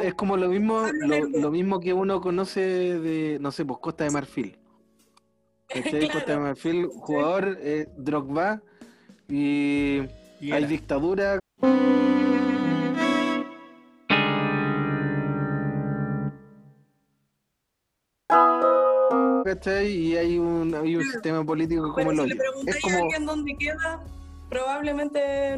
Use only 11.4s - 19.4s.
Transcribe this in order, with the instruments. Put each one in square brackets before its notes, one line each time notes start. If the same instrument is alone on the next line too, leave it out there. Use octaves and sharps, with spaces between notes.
[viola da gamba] G2 D4 B4 [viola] B3 [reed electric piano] C4 C5
[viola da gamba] E3
[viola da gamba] B3 D4 [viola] E4 C#5
[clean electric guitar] C#2 D3 G3 G#3 D#4 G#4
[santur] B3 E4 G#5
[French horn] C5 [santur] D#5
[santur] A#3 [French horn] C4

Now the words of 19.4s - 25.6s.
¿cachai? Y hay un, hay un Claro. sistema político pero como el si hoyo. le preguntáis Es a como, alguien dónde queda, probablemente